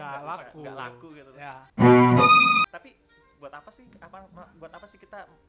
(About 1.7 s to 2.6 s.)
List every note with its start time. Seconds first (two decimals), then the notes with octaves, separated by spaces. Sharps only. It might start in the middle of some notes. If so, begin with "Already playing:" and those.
1.80 B2
2.21 D#6